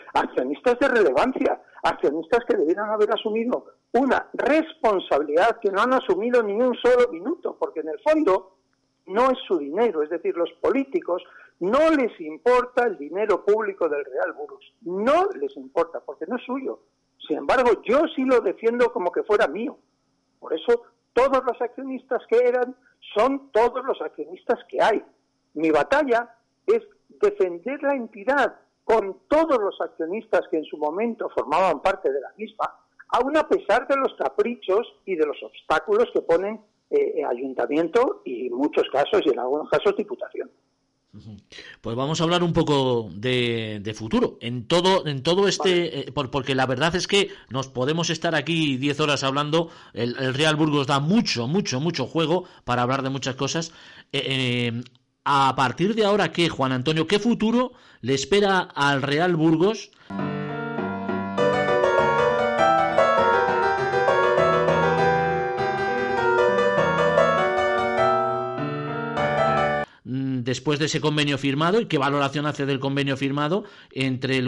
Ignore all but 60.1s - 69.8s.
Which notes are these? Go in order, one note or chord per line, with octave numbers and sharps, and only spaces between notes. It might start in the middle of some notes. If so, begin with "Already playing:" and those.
Already playing: G2
D3
A#3
G2
G2
D3 B4 D5
D5 F#5
F#3 B4 D5
A#4 C#5
D2 A#4 C#5
B4 D5
A#3
D5 F#5
E3 E5 G5
D5 F#5
A#3 F#5
C#5 E5
F#2 A#4 C#5
G4 B4
F#2 F#4 A#4
G4
C#3 G4
G4 B4
F#3 A#4 C#5
B4 D5
E2 C#5 E5
B4 D5
E2 A#4 C#5
G4 B4
C#3 G4 B4
F#3
C#2 G4
G4
B3
G4
G4
B2 F#4 A#4
B4 D5
G3
B4 D5
E2 A#4 C#5
B4 D5
A#3
C#5 E5
F#3 D5 F#5
D5 F#5
A#3
D5 F#5
B2 E5 G5
B2
D3
A#3
D2 D5 F#5
E5 G5
D2
D5 F#5